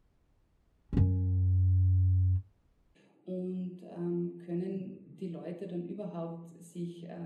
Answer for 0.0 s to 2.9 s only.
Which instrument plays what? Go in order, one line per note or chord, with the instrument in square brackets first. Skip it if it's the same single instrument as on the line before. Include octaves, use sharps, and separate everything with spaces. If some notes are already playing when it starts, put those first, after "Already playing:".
[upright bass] F#2 C#4